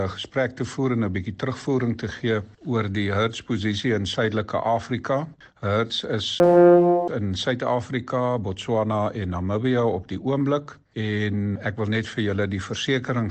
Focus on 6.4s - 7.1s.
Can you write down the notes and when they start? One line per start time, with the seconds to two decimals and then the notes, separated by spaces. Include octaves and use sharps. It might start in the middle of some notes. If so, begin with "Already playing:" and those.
Already playing: F3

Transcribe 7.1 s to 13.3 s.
in Suid-Afrika, Botswana en Namibië op die oomblik en ek wil net vir julle die versekering